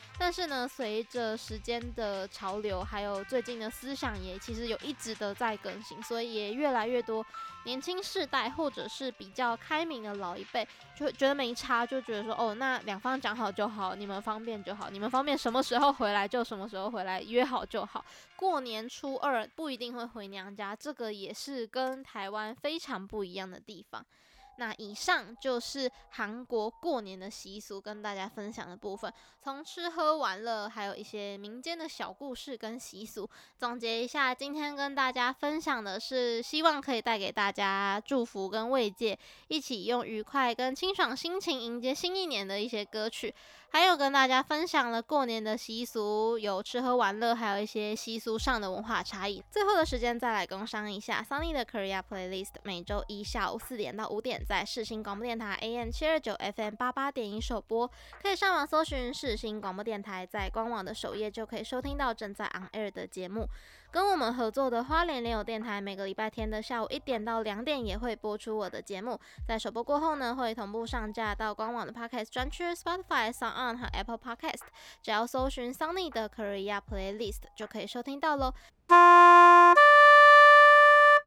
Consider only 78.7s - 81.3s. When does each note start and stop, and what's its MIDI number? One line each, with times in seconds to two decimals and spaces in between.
78.91 79.73 65
79.76 81.17 74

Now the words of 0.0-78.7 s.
但是呢，随着时间的潮流，还有最近的思想也其实有一直的在更新，所以也越来越多年轻世代或者是比较开明的老一辈，就觉得没差，就觉得说哦，那两方讲好就好，你们方便就好，你们方便什么时候回来就什么时候回来，约好就好。过年初二不一定会回娘家，这个也是跟台湾非常不一样的地方。那以上就是韩国过年的习俗，跟大家分享的部分。从吃喝玩乐，还有一些民间的小故事跟习俗，总结一下，今天跟大家分享的是，希望可以带给大家祝福跟慰藉，一起用愉快跟清爽心情迎接新一年的一些歌曲。还有跟大家分享了过年的习俗，有吃喝玩乐，还有一些习俗上的文化差异。最后的时间再来工商一下，Sunny 的 Korea Playlist，每周一下午四点到五点。在世新广播电台 AM 七二九 FM 八八点一首播，可以上网搜寻世新广播电台，在官网的首页就可以收听到正在 on air 的节目。跟我们合作的花莲联友电台，每个礼拜天的下午一点到两点也会播出我的节目。在首播过后呢，会同步上架到官网的 Podcast 专区、Spotify 上、On 和 Apple Podcast。只要搜寻 Sunny 的 Korea Playlist 就可以收听到喽。